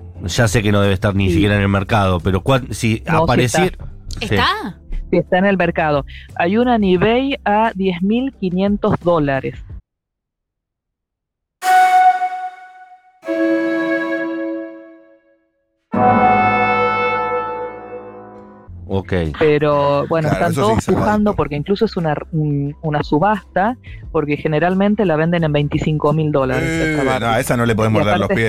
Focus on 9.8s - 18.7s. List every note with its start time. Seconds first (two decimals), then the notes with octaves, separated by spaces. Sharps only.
11.64 F#5
13.24 E4 C#5
15.94 A1 G#2 B3 C4 F#4 A4 B4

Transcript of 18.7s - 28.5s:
Ok. Pero bueno, Claro, están todos sí, pujando porque incluso es una, un- una subasta, porque generalmente la venden en 25 mil dólares. Eh, esta Barbie. no, esa no le podés Y morder los aparte pies.